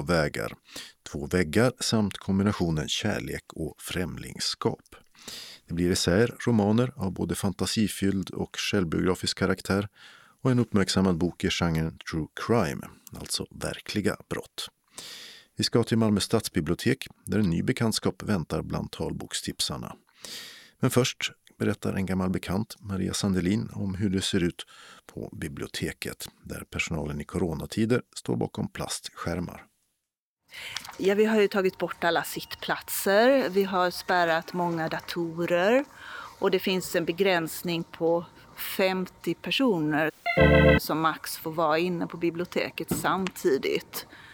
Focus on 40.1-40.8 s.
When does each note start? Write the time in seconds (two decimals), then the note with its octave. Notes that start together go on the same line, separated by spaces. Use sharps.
40.26 F5
40.37 D2 D3 F3 C5 E5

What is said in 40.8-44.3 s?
som max får vara inne på biblioteket samtidigt.